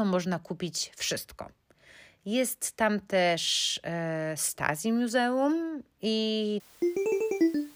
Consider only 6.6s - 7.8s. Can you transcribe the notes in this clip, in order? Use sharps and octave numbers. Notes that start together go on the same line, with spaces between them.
F4
G4
A4
G4
A4
G4
E4
D4